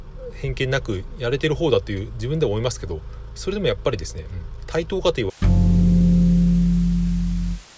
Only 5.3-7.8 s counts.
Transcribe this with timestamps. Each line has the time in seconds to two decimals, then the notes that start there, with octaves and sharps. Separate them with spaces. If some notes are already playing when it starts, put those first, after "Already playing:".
5.42 F#1 F3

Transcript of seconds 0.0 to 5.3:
偏見なくやれてる方だという自分では思いますけどそれでもやっぱりですね、うん、対等かと